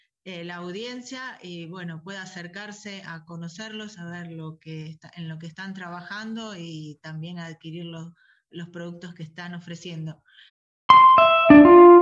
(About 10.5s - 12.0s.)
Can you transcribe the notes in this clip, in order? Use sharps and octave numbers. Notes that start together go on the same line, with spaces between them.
C6
E5
D4
F4